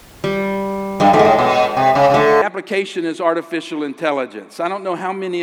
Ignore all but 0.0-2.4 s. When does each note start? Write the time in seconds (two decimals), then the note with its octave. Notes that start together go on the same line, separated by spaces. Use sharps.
0.24 G3
1.00 G2 G#3
1.13 G#2 A3
1.19 G#3
1.25 A2
1.39 B2
1.77 C3
1.95 C#3
2.10 C#3
2.14 D3 A3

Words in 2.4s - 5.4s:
application is artificial intelligence. I don't know how many